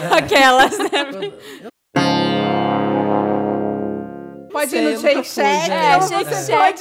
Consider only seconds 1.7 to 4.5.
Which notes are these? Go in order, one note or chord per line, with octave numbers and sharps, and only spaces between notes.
C#2 G#2 C#3 F3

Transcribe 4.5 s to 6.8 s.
Pode sei, ir no Shake fui, Shack. É, ou Shake você Shack.